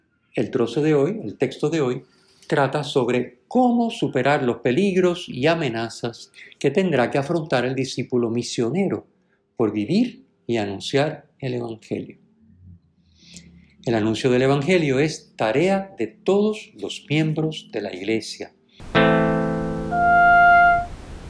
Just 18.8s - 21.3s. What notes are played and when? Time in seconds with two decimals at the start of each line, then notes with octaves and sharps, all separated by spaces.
18.95 E3 A3 C4
19.93 F5